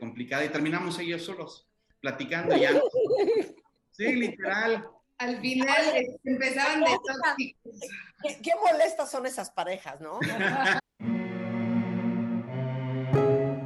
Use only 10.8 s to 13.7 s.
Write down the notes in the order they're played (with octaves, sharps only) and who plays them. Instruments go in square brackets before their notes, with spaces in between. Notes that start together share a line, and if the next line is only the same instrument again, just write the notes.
[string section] A#2 F#3
C3
[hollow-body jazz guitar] C#3 G#4 E5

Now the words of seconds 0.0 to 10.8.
complicada y terminamos ellos solos, platicando ya. Sí, literal. Al final eh, empezaban de tóxicos. ¿Qué, qué molestas son esas parejas, ¿no?